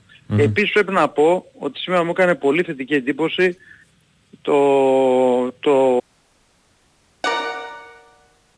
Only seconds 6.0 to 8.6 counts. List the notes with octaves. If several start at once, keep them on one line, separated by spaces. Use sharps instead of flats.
A#4 D5 F#5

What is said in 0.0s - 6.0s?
Mm-hmm. Επίσης πρέπει να πω ότι σήμερα μου έκανε πολύ θετική εντύπωση το, το